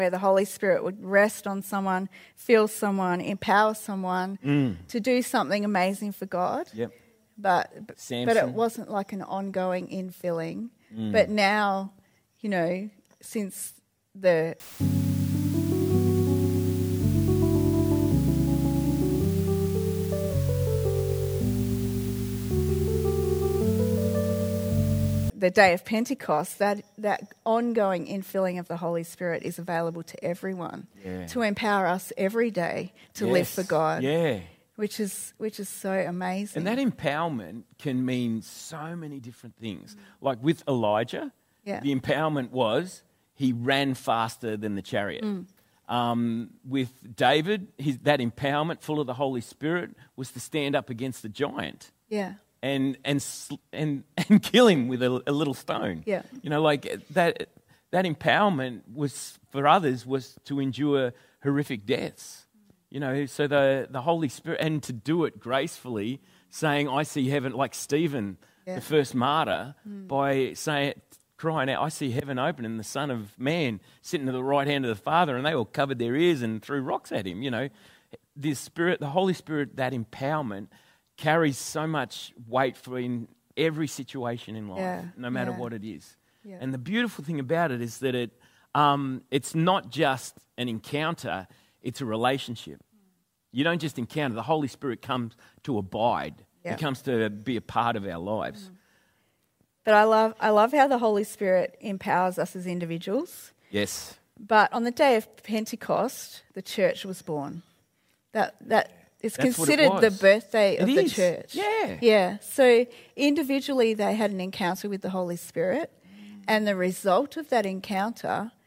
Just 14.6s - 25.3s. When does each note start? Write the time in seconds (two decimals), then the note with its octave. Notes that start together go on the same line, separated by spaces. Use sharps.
14.80 G2 D3 F#3 B3 C#4
15.35 D4
15.54 E4
15.72 F#4
15.90 G2 E3 G3 B3 F#4
16.09 F#4
16.27 C#4
17.01 A1 G2 D3 A3 D4
17.15 E4
17.28 F#4
17.42 E4
17.55 D4
17.73 E4
17.92 D4
18.11 C#2 C#3 E3 G3 B3 C#4
18.28 E4
18.47 C#4
18.65 C#4
18.83 D4
19.02 F#4
19.20 F#2 E3 G3 G4
19.47 G4
19.75 A4
20.12 D5
20.30 G1 F#2 C#3 C#5
20.49 B4
20.67 A4
20.85 G4
21.41 B1 A2 G3 B3
22.50 E2 D3 A3 F#4
22.69 G4
22.88 A4
23.05 G4
23.24 F#4
23.42 G4
23.61 G2 F#3 A3 A4
23.79 B4
23.97 D5
24.15 D5
24.71 A1 G2 D3 A3